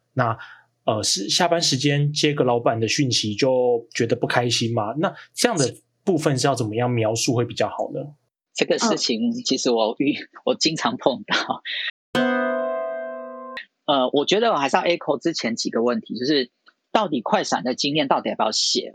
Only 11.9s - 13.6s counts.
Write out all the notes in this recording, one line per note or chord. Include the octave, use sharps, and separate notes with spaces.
B3 C5 E5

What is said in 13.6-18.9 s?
呃，我觉得我还是要 echo 之前几个问题，就是。到底快闪的经验到底要不要写？